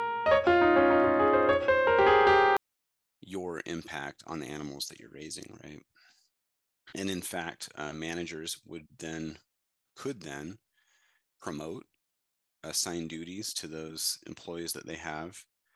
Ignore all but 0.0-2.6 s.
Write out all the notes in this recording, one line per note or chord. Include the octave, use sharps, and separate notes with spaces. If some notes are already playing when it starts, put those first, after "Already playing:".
Already playing: A#4
D#5
C#5
F4
D#4
C#4
D#4
F4
G#4
C5
C#5
C5
A#4
G4
G#4
G4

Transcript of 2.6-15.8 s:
your impact on the animals that you're raising, right? And in fact, uh, managers would then could then promote assign duties to those employees that they have